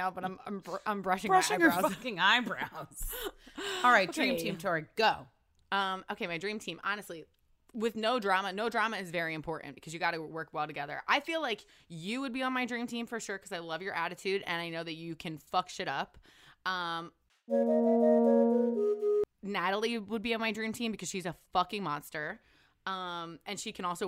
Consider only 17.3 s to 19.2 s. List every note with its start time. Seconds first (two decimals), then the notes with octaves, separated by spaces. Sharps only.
17.51 A#3 C#5
17.68 D#5
17.84 E5
18.01 D#5
18.25 C#5
18.51 B4
18.75 G#4
19.01 G#4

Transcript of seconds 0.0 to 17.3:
now, but I'm I'm, br- I'm brushing, Brushing my your fucking eyebrows. All right, dream team, Tori, go. Um, okay, my dream team, honestly, with no drama, no drama is very important because you got to work well together. I feel like you would be on my dream team for sure because I love your attitude and I know that you can fuck shit up. Um,